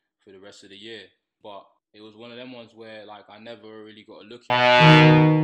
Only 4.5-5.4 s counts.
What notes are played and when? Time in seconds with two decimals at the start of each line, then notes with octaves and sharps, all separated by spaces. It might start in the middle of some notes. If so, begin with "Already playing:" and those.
Already playing: B2
4.79 D#3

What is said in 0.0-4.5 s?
for the rest of the year. But it was one of them ones where like I never really got a look